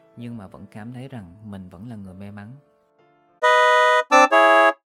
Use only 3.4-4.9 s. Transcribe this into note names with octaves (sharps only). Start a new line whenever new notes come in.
B4 D#5
C4 D4 A5 D6 E6
E4 G#4 C#5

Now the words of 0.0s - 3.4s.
nhưng mà vẫn cảm thấy rằng mình vẫn là người may mắn.